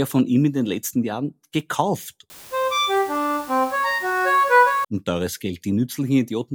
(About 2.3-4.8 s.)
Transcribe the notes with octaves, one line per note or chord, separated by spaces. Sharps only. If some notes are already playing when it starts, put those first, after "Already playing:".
C5
D6
G4
D4
C4
C#5
A#5
F#4
C#5
B4
C#5